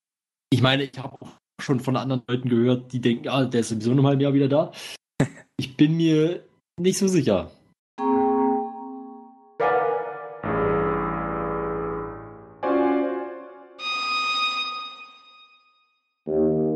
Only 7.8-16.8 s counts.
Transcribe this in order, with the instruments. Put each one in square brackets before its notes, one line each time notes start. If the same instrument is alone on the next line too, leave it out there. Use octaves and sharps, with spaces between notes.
[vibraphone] A#3 C4 G#4 G5 A#5 C#6
[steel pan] A#4 B4 D5 F5 F#5 G#5
[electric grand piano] A1 G2 G#4
C#4 F4 F#4 C5 D5 G#5
[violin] D#6
[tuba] D#2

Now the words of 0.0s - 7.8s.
ich meine, ich habe auch schon von anderen Leuten gehört, die denken, ah, der ist sowieso in einem halben Jahr wieder da. Ich bin mir nicht so sicher.